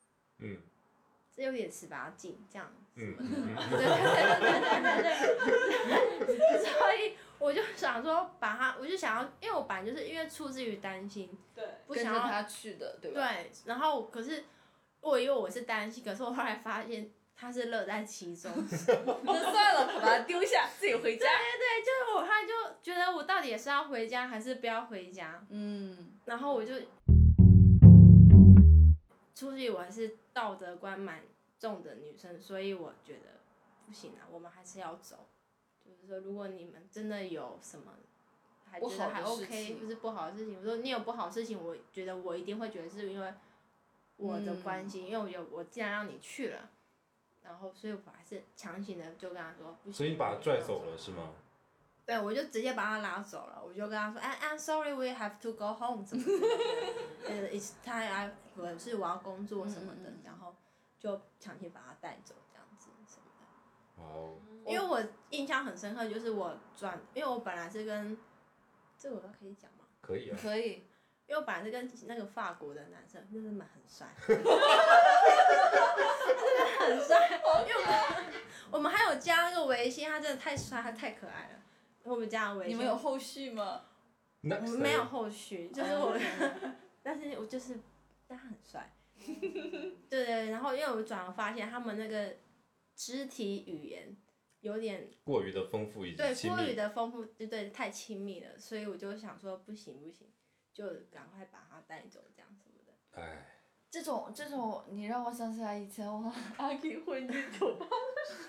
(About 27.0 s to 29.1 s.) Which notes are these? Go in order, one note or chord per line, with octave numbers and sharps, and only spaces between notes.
D#1
A1 F#2
D2 G#2 F3
G1 F#2 G3
D#2